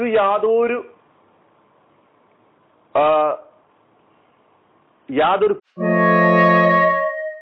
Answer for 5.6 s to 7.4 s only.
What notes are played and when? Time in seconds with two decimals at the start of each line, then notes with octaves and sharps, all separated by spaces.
5.79 F3 A3 C#5 D#5